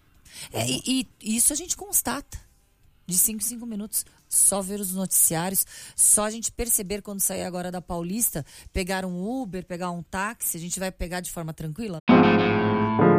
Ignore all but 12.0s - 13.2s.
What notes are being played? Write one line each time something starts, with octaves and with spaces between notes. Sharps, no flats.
G#1 G#2 B2 F3 G#3 C4
A2
A2
D3 F3 G#3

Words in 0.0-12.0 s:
É, e, e isso a gente constata. De 5 em 5 minutos. Só ver os noticiários, só a gente perceber quando sair agora da Paulista, pegar um Uber, pegar um táxi, a gente vai pegar de forma tranquila?